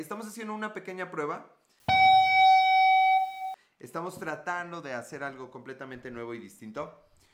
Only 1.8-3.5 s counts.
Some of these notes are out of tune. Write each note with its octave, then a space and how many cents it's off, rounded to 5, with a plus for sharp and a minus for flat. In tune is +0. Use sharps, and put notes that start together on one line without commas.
F#5 +45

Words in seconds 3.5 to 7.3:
Estamos tratando de hacer algo completamente nuevo y distinto